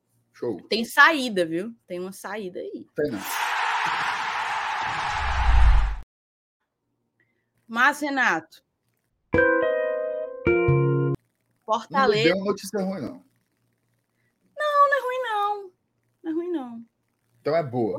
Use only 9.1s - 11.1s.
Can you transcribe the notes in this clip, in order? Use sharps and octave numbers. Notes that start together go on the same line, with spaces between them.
E4 B4 C5 G6
D#5
F4 A#4
C#3